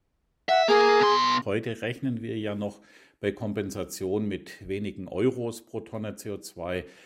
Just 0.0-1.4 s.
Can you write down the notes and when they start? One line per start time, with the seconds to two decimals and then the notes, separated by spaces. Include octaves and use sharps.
0.49 E5 F#5
0.68 A#3 G#4 A#4
1.00 B2 C6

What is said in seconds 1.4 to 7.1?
Heute rechnen wir ja noch bei Kompensation mit wenigen Euros pro Tonne CO2.